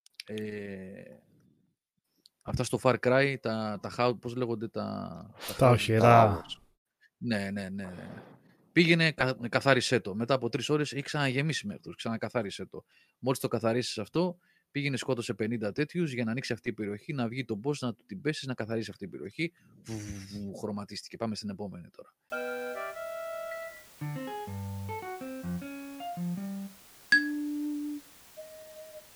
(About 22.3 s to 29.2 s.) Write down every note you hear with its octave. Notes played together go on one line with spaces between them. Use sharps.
B3 D#5 G5 F6
G4 D5 E5
E5
B6
D3
C4
G#4
G2
A4
F#4
C4
F2
C#4
F5
F3
G3
D4 G#6
D#5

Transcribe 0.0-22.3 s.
ε, αυτά στο Far Cry, τα, τα how- πώς λέγονται τα... Τα house οχυρά. towers. Ναι, ναι, ναι. ναι. Πήγαινε, κα- καθάρισέ το. Μετά από τρεις ώρες έχει ξαναγεμίσει με αυτούς. Ξανακαθάρισε το. Μόλις το καθαρίσει αυτό, πήγαινε σκότωσε 50 τέτοιους για να ανοίξει αυτή η περιοχή, να βγει τον boss, να του την πέσει, να καθαρίσει αυτή η περιοχή. Βου, βου, βου, χρωματίστηκε. Πάμε στην επόμενη τώρα.